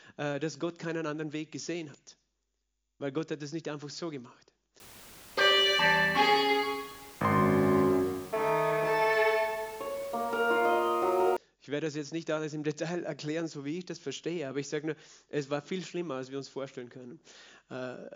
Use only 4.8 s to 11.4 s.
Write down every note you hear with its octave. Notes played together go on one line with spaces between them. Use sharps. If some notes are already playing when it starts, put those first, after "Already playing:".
G4 D5
E2 G3 A5
C#4 G#4 G#5
G#1 F#2 C6
D#3 A3
A4 A5
C#5
A#3
A#4
F4
D#5
F#3
A#4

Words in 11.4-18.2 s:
Ich werde das jetzt nicht alles im Detail erklären, so wie ich das verstehe, aber ich sage nur, es war viel schlimmer, als wir uns vorstellen können. Äh,